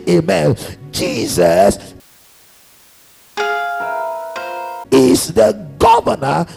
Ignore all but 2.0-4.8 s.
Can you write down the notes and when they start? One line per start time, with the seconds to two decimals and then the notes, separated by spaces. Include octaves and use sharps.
3.37 G#4 F5
3.80 A#4 B4 E5
4.36 B4 C5 F5 A#5